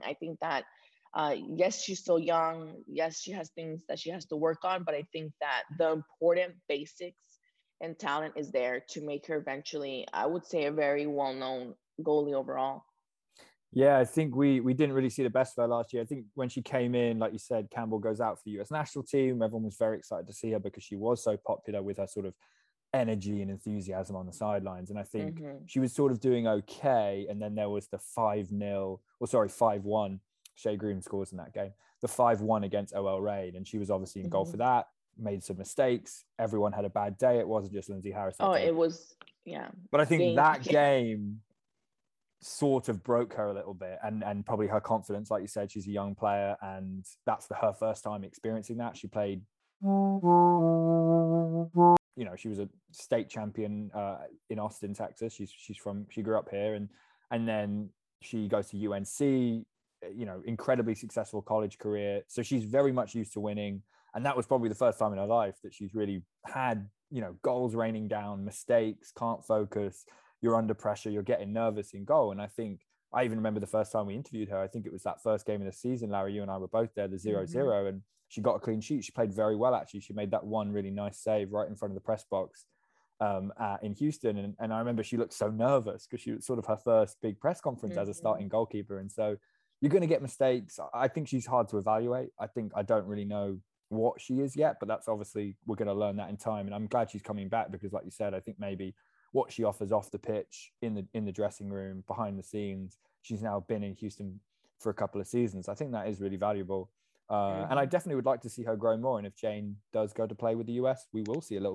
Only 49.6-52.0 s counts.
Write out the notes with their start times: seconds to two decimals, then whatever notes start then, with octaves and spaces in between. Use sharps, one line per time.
49.81 G3
50.20 F3
50.58 E3
51.74 F3